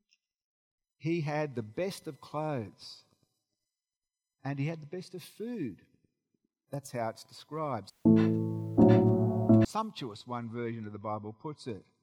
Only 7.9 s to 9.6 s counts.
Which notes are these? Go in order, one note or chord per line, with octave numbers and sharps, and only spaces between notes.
A2 E3 A3
A#1 A2 F#3
A2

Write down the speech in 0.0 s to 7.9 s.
He had the best of clothes and he had the best of food. That's how it's described.